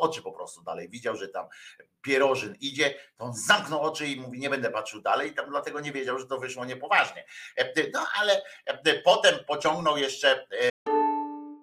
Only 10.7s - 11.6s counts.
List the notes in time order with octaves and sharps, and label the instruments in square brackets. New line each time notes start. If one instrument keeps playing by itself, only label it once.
[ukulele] D4 G#4 A4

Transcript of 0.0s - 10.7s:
oczy po prostu dalej. Widział, że tam pierożyn idzie, to on zamknął oczy i mówi, nie będę patrzył dalej, i tam dlatego nie wiedział, że to wyszło niepoważnie. No ale potem pociągnął jeszcze